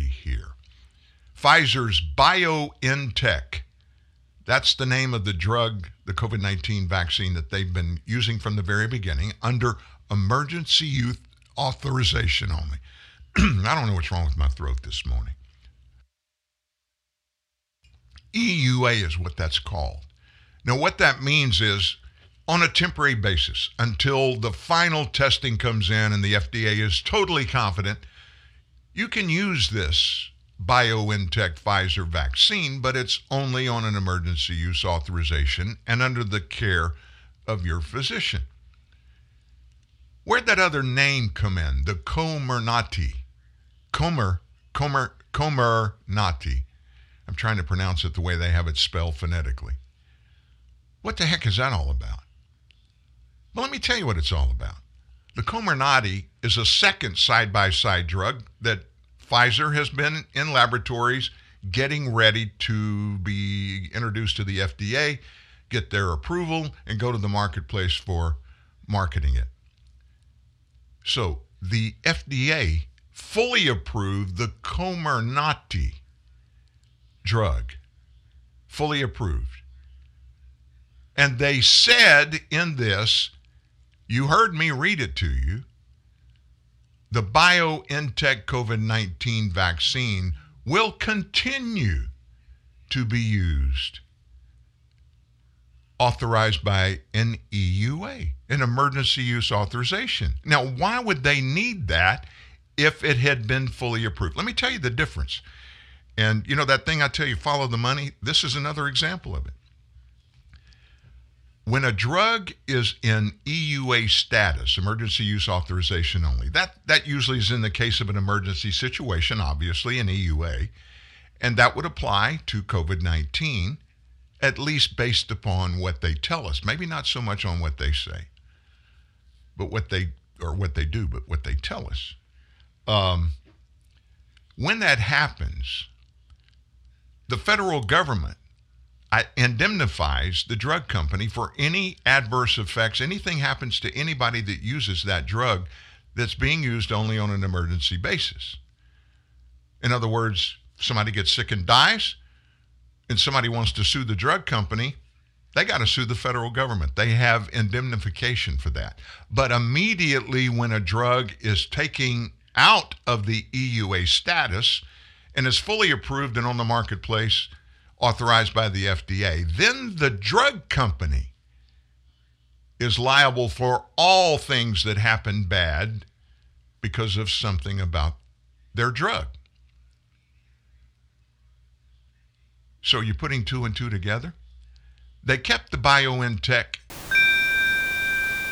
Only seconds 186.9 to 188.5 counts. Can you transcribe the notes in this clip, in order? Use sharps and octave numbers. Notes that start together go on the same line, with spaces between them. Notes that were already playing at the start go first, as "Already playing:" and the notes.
G6 D7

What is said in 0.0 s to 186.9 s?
here. Pfizer's BioNTech, that's the name of the drug, the COVID 19 vaccine that they've been using from the very beginning under emergency use authorization only. I don't know what's wrong with my throat this morning. EUA is what that's called. Now, what that means is on a temporary basis until the final testing comes in and the FDA is totally confident, you can use this BioNTech Pfizer vaccine, but it's only on an emergency use authorization and under the care of your physician. Where'd that other name come in? The Comirnaty. Comer, Comer, Comirnaty. I'm trying to pronounce it the way they have it spelled phonetically. What the heck is that all about? Well, let me tell you what it's all about. The Comirnaty is a second side by side drug that Pfizer has been in laboratories getting ready to be introduced to the FDA, get their approval, and go to the marketplace for marketing it. So the FDA fully approved the Comirnaty drug, fully approved. And they said in this, you heard me read it to you, the BioNTech COVID 19 vaccine will continue to be used, authorized by an EUA, an emergency use authorization. Now, why would they need that if it had been fully approved? Let me tell you the difference. And you know that thing I tell you, follow the money? This is another example of it. When a drug is in EUA status, emergency use authorization only, that, that usually is in the case of an emergency situation, obviously, an EUA, and that would apply to COVID 19, at least based upon what they tell us. Maybe not so much on what they say, but what they, or what they do, but what they tell us. Um, when that happens, the federal government indemnifies the drug company for any adverse effects. Anything happens to anybody that uses that drug that's being used only on an emergency basis. In other words, somebody gets sick and dies, and somebody wants to sue the drug company, they got to sue the federal government. They have indemnification for that. But immediately when a drug is taking out of the EUA status and is fully approved and on the marketplace, authorized by the FDA, then the drug company is liable for all things that happen bad because of something about their drug. So you're putting two and two together? They kept the BioNTech